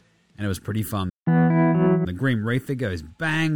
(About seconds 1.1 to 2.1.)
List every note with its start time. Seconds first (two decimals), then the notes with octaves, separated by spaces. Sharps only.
1.27 E3 B3
1.50 E4
1.75 F#3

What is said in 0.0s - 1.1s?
and it was pretty fun.